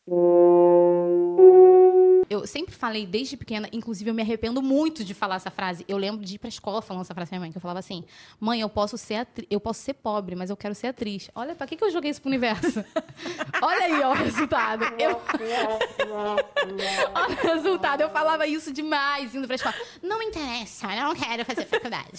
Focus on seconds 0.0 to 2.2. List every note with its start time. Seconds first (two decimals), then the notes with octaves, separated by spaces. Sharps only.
0.10 F3
1.38 F#4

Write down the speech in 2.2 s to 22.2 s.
Eu sempre falei desde pequena, inclusive eu me arrependo muito de falar essa frase. Eu lembro de ir pra escola falando essa frase pra minha mãe, que eu falava assim: mãe, eu posso ser atri- eu posso ser pobre, mas eu quero ser atriz. Olha, pra que, que eu joguei isso pro universo? Olha aí, ó, o resultado. Eu... Olha o resultado. Eu falava isso demais indo pra escola. Não interessa, eu não quero fazer faculdade.